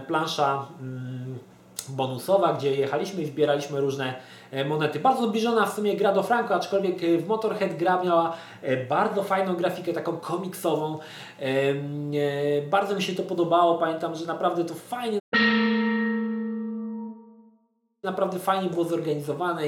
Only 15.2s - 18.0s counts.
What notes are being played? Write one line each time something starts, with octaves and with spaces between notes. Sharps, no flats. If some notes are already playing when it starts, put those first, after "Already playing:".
A3 A#3 A4 A#4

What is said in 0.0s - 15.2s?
plansza mm, bonusowa, gdzie jechaliśmy i zbieraliśmy różne e, monety. Bardzo zbliżona w sumie gra do Franco, aczkolwiek e, w Motorhead gra miała bardzo fajną grafikę, taką komiksową. Bardzo mi się to podobało, pamiętam, że naprawdę to fajnie,